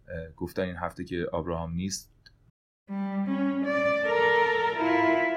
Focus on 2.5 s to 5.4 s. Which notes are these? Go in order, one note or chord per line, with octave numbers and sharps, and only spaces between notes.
G3
C#4
D5
A4 A#4
E4 F4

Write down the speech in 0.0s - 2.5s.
گفتن این هفته که ابراهام نیست.